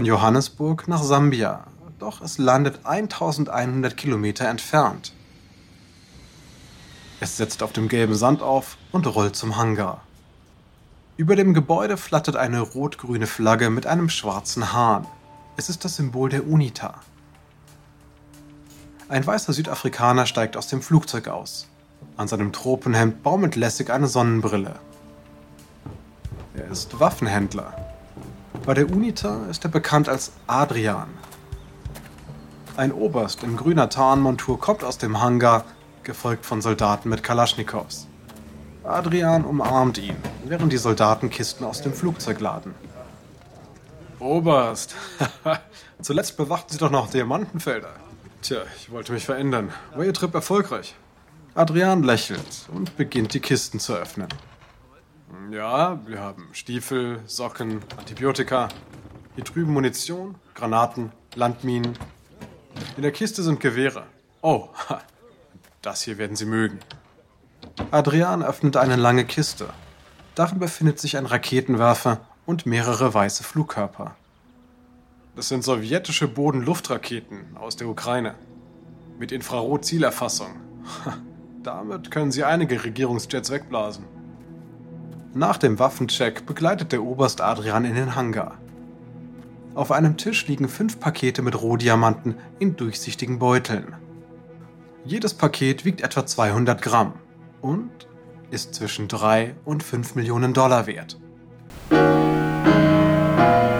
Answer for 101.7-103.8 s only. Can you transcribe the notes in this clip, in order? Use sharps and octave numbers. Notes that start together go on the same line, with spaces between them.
D#3 A#3 C#4 F#4
F#2 D#3 G#3
A#2 G#3 B3 F4 G#4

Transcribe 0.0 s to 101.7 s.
Johannesburg nach Sambia, doch es landet 1100 Kilometer entfernt. Es setzt auf dem gelben Sand auf und rollt zum Hangar. Über dem Gebäude flattert eine rot-grüne Flagge mit einem schwarzen Hahn. Es ist das Symbol der UNITA. Ein weißer Südafrikaner steigt aus dem Flugzeug aus. An seinem Tropenhemd baumelt lässig eine Sonnenbrille. Er ist Waffenhändler Bei der UNITA ist er bekannt als Adrian. Ein Oberst in grüner Tarnmontur kommt aus dem Hangar, gefolgt von Soldaten mit Kalaschnikows. Adrian umarmt ihn, während die Soldaten Kisten aus dem Flugzeug laden. Oberst, zuletzt bewachten Sie doch noch Diamantenfelder. Tja, ich wollte mich verändern. War Ihr Trip erfolgreich? Adrian lächelt und beginnt die Kisten zu öffnen. Ja, wir haben Stiefel, Socken, Antibiotika. Hier drüben Munition, Granaten, Landminen. In der Kiste sind Gewehre. Oh, das hier werden Sie mögen. Adrian öffnet eine lange Kiste. Darin befindet sich ein Raketenwerfer und mehrere weiße Flugkörper. Das sind sowjetische Boden-Luft-Raketen aus der Ukraine. Mit Infrarot-Zielerfassung. Damit können sie einige Regierungsjets wegblasen. Nach dem Waffencheck begleitet der Oberst Adrian in den Hangar. Auf einem Tisch liegen fünf Pakete mit Rohdiamanten in durchsichtigen Beuteln. Jedes Paket wiegt etwa 200 Gramm und ist zwischen 3 und 5 Millionen Dollar wert.